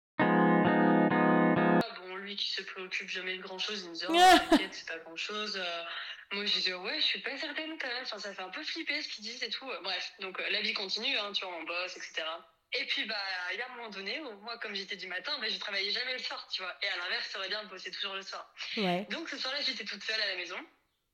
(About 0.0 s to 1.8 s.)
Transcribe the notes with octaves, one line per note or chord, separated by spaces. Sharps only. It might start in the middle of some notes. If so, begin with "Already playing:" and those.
F3 G#3 B3 D#4
F3 G#3 B3 D#4
F3 G#3 B3 D#4
F3 G#3 B3 D#4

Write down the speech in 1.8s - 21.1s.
Bon, lui qui se préoccupe jamais de grand chose, il me dit, oh, t'inquiète, c'est pas grand chose. moi, je dis, ouais, je suis pas certaine quand même. Enfin, ça fait un peu flipper ce qu'ils disent et tout. Bref, donc, euh, la vie continue, hein, tu vois, on bosse, etc. Et puis, bah, il y a un moment donné où moi, comme j'étais du matin, bah, je travaillais jamais le soir, tu vois. Et à l'inverse, Aurélien bossait toujours le soir. Ouais. Donc ce soir-là, j'étais toute seule à la maison.